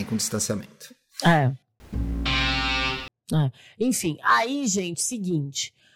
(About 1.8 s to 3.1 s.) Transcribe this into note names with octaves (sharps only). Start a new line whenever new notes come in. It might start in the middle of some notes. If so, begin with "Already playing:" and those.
A#1 C#4
C3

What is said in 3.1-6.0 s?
é. Enfim, aí, gente, seguinte,